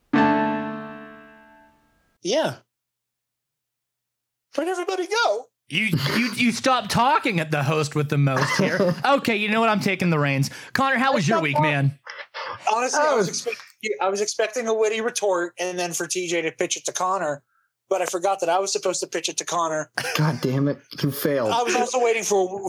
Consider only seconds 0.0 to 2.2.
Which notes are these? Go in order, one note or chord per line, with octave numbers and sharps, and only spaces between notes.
D3 A3 A5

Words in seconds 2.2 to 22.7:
yeah. Where'd everybody go? You you you stop talking at the host with the most here. Okay, you know what? I'm taking the reins. Connor, how was your week, man? Honestly, I Oh. was expecting I was expecting a witty retort and then for TJ to pitch it to Connor, but I forgot that I was supposed to pitch it to Connor. God damn it. You failed. I was also waiting for